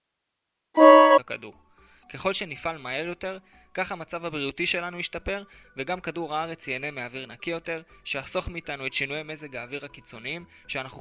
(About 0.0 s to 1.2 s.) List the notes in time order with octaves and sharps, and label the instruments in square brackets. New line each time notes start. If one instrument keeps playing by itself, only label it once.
[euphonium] D#4 [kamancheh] C#5 B5